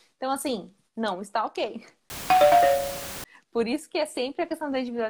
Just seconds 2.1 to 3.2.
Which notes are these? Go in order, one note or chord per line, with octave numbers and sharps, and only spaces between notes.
F#5
D5
F5
C#5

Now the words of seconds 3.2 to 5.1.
Por isso que é sempre a questão da